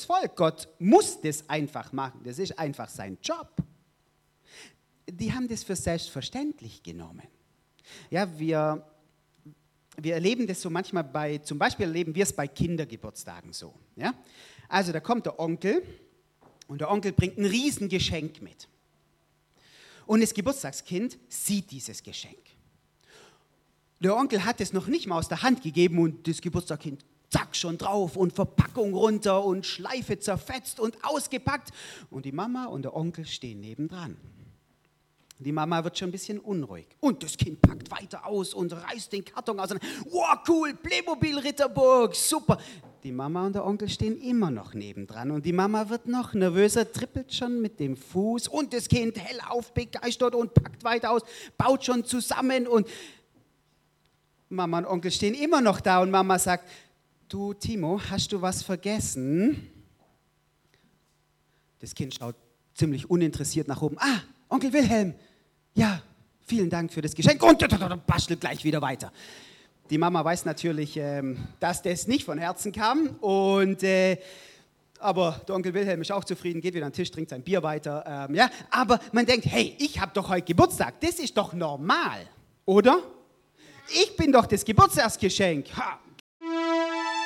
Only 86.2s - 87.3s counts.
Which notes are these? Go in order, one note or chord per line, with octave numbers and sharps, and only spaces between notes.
E4
A5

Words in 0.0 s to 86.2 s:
Volk. Gott muss das einfach machen. Das ist einfach sein Job. Die haben das für selbstverständlich genommen. Ja, wir, wir erleben das so manchmal bei, zum Beispiel erleben wir es bei Kindergeburtstagen so. Ja? Also da kommt der Onkel und der Onkel bringt ein Riesengeschenk mit. Und das Geburtstagskind sieht dieses Geschenk. Der Onkel hat es noch nicht mal aus der Hand gegeben und das Geburtstagskind zack schon drauf und Verpackung runter und Schleife zerfetzt und ausgepackt. Und die Mama und der Onkel stehen nebendran. Die Mama wird schon ein bisschen unruhig. Und das Kind packt weiter aus und reißt den Karton aus. Wow, cool, Playmobil Ritterburg, super. Die Mama und der Onkel stehen immer noch nebendran und die Mama wird noch nervöser, trippelt schon mit dem Fuß und das Kind hellauf begeistert und packt weiter aus, baut schon zusammen und Mama und Onkel stehen immer noch da und Mama sagt, du Timo, hast du was vergessen? Das Kind schaut ziemlich uninteressiert nach oben. Ah, Onkel Wilhelm, ja, vielen Dank für das Geschenk und bastelt gleich wieder weiter. Die Mama weiß natürlich, ähm, dass das nicht von Herzen kam. Und, äh, aber der Onkel Wilhelm ist auch zufrieden, geht wieder an den Tisch, trinkt sein Bier weiter. Ähm? Aber man denkt, hey, ich habe doch heute Geburtstag. Das ist doch normal, oder? Ich bin doch das Geburtstagsgeschenk. Ha,